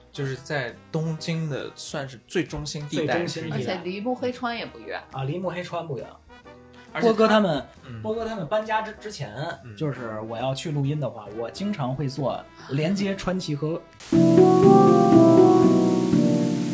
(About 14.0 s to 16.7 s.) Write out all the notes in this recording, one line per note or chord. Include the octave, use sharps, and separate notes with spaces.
C3 F3 A#3 D4 E4
F#4
C3 D#3 F#3 A3 C4 G4
F4
B2 G3 C4 D#4 E4
F#4
F#3 B3 D#4
C#3 F3 A#3 D4